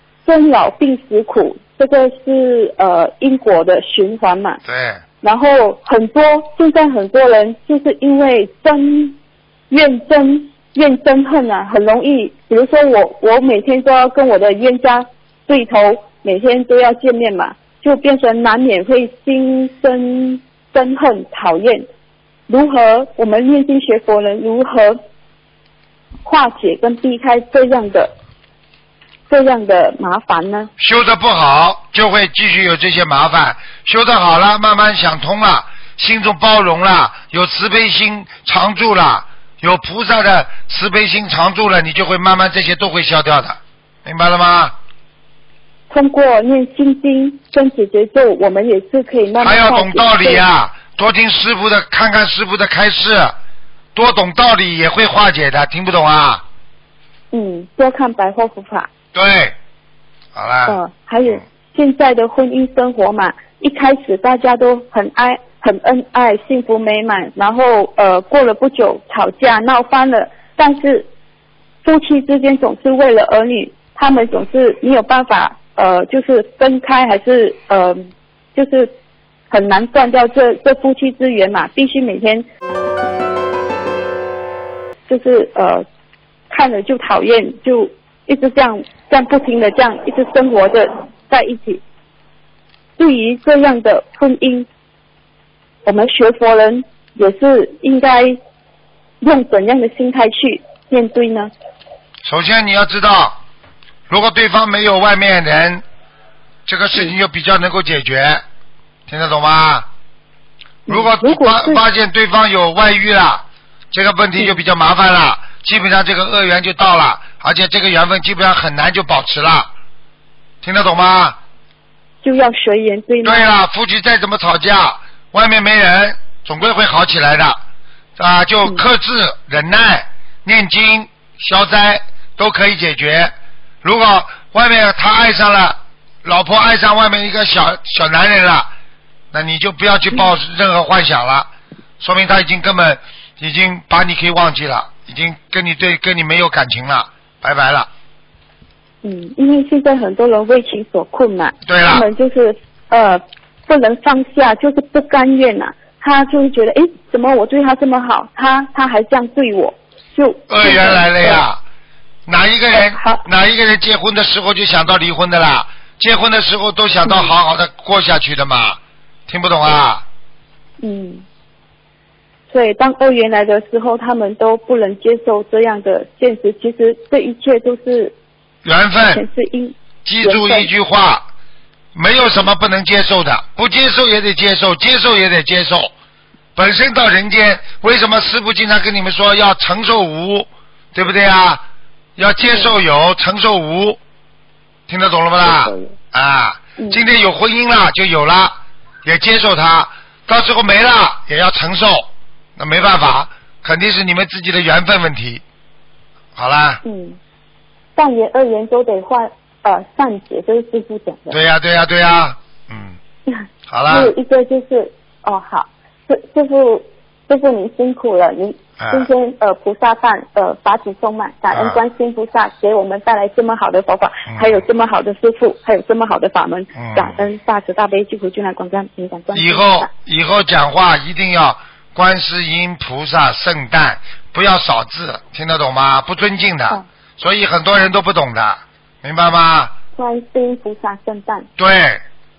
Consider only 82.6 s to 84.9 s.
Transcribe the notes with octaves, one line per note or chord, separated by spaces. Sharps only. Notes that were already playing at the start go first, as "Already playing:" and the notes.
Already playing: F#3 C5 C6
F#2
D5 D6
F#2
F#5 F#6
F#3
F#3 E5 E6
F#2 C5 C6
F#2 B4 B5
F#3 A4 A5
F#3 C5 C6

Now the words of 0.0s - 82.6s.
生老病死苦，这个是呃因果的循环嘛。对，然后很多现在很多人就是因为争怨憎怨憎恨啊，很容易，比如说我我每天都要跟我的冤家对头，每天都要见面嘛，就变成难免会心生憎恨讨厌。如何我们念经学佛人如何化解跟避开这样的这样的麻烦呢？修的不好就会继续有这些麻烦，修的好了，慢慢想通了，心中包容了，有慈悲心常住了，有菩萨的慈悲心常住了，你就会慢慢这些都会消掉的，明白了吗？通过念心经跟解结咒，我们也是可以慢慢还要懂道理啊、多听师傅的，看看师傅的开示，多懂道理也会化解的，听不懂啊？嗯，多看白话佛法。对，好了，呃，还有现在的婚姻生活嘛，一开始大家都很爱、很恩爱、幸福美满，然后呃过了不久吵架闹翻了，但是夫妻之间总是为了儿女，他们总是没有办法呃就是分开，还是呃就是很难断掉这这夫妻之缘嘛，必须每天